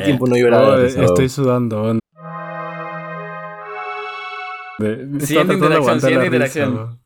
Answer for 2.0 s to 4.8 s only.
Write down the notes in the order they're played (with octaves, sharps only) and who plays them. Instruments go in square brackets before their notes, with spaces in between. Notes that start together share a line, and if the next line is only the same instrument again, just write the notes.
[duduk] E3 [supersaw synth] C5 D#5
[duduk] G#4
[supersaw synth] F#5 C#6 E6